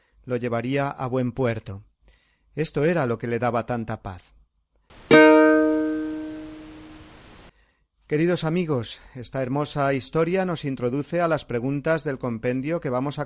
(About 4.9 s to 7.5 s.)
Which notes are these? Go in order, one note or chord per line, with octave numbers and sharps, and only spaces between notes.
D#4 A#4